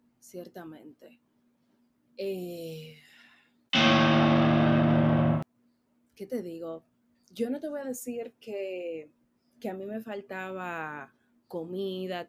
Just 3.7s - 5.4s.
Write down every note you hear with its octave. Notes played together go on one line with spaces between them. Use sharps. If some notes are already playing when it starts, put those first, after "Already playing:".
D#2 A2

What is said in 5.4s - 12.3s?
¿Qué te digo? Yo no te voy a decir que, que a mí me faltaba comida,